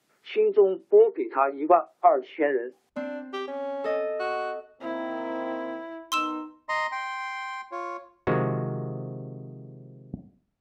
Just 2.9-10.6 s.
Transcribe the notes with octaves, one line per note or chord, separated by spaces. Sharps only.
C4 D4
G4
C#4
A4 D#5
F#4
D#3 A#3 C4 E4
D#3 B3 D#4 C6 E6 E7
D#5 A#5 C6
G5 C6
F4 C#5
C3 D#3 F3 G#3 F#4